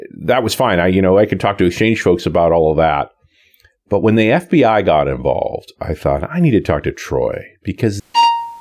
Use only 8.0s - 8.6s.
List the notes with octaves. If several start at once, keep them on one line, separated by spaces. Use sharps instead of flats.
A#5